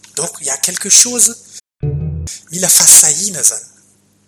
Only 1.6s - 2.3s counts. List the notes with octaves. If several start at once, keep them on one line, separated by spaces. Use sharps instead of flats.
E2 B2 D3
D#3